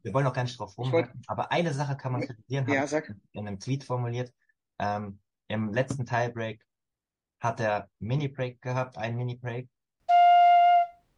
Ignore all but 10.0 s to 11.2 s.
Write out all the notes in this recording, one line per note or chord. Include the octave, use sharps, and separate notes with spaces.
F5